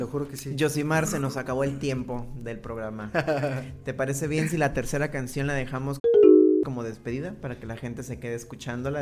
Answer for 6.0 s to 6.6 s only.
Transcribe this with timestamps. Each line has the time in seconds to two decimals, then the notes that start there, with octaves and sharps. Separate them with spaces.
6.04 A#4
6.14 G#4
6.23 D#4 F#4